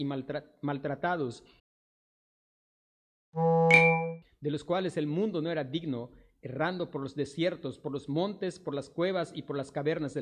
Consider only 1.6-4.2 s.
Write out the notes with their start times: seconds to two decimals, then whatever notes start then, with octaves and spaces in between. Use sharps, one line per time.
3.36 E3
3.71 C#7 D7